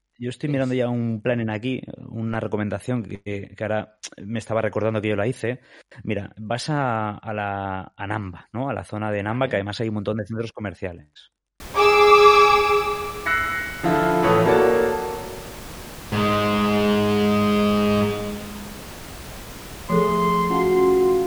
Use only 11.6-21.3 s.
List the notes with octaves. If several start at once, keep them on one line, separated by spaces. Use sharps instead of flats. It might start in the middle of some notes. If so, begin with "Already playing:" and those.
G#4 D6 E6
E6 F#6 A#6 C7 C#7
D3 F3 E4 F4
A2 E3 A4 C#5 D#6
A#3 F#4 A4 C#5 D5 A5
G#2 G#3
F3 A3 G#4 A4 C6
C#4 F4 F#4 F5 F#5